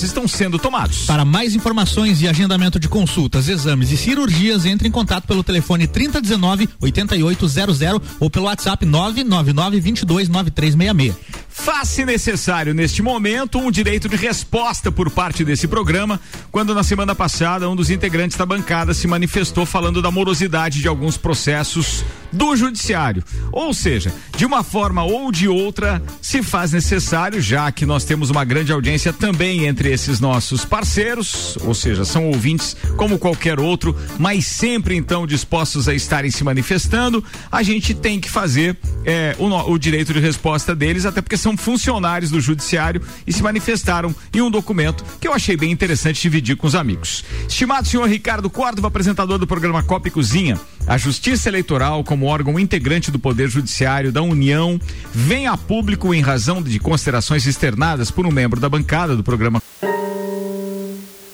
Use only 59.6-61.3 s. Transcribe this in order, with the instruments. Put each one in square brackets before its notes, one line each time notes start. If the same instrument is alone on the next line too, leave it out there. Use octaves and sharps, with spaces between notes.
[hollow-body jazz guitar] G3 G#4 A#5